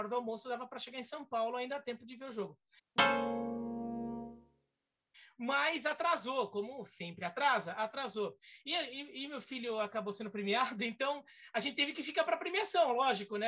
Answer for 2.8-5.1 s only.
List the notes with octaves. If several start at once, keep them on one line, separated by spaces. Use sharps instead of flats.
C#2 A#3 C#4 A4 C5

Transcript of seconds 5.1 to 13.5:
Mas atrasou, como sempre atrasa, atrasou. E, e, e meu filho acabou sendo premiado, então a gente teve que ficar para premiação, lógico, né?